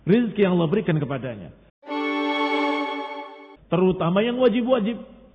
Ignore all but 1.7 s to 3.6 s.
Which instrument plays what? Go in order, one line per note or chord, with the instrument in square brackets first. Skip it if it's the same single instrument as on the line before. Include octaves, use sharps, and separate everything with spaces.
[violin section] D4 G4 A4 C#6